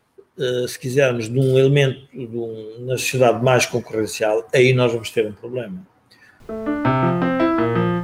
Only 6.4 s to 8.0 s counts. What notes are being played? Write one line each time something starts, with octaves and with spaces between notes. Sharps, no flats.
A3
D4
C3
F3
C4
E4
A#2
F3